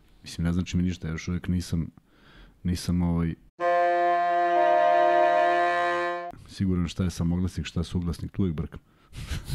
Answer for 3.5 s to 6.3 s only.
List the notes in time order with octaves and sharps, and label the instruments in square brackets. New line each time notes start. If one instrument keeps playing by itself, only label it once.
[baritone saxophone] F3 [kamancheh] F4 [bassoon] C5
[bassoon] D#4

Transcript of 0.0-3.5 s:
mislim ne znači mi ništa, ja još uvijek nisam, nisam ovaj,